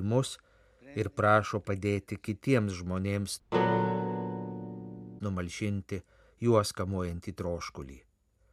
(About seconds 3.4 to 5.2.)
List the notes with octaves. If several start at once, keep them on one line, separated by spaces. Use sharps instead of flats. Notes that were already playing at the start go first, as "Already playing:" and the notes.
A#2 D3 F#3 B3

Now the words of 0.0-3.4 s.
mus ir prašo padėti kitiems žmonėms